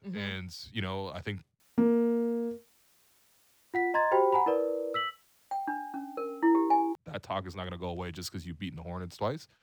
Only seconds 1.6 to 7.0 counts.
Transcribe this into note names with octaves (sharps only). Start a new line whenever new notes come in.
A#3
F4 F#5 B6
D#5 A#5 C6 G#6 A6
F#4 G4 C5 G5 B5
F#5 G#5 A#5 B5
E4 A#4 B4 D5
E6 B6 F#7
G5
D4
C#4
A#4
E4
G4
G#5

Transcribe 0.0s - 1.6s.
Mhm. And, you know, I think